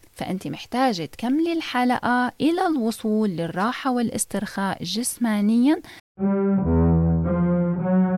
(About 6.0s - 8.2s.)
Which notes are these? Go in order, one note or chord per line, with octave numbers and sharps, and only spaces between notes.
G3
E2
F3
F#3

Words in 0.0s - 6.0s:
فأنت محتاجة تكملي الحلقة إلى الوصول للراحة والاسترخاء جسمانيا